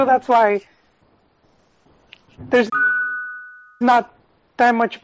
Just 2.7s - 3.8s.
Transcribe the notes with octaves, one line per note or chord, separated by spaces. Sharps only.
D#6 F#6